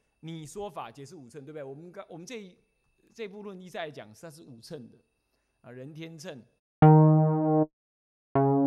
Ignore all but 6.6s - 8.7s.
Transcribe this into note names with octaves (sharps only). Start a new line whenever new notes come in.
D#3
C#3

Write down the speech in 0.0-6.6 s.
你说法解释五乘，对不对？我们刚我们这这部论一再讲，它是五乘的啊，人天乘